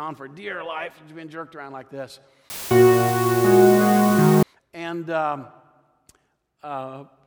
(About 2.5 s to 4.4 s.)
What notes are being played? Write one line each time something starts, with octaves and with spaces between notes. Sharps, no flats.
A#2 F#4
A#2
G#3
G#3
D#3